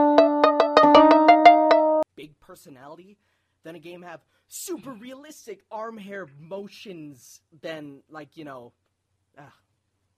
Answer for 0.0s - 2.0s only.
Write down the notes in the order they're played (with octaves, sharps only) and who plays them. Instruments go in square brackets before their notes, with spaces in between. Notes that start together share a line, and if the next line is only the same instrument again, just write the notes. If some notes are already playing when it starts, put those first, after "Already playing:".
Already playing: [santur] D4
[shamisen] E5
D#5
E5
D#5
[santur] D4
[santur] D#4 [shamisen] D5
[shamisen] E5
F5
F5
E5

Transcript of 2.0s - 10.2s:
big personality than a game have super realistic arm hair motions than like you know. Uh,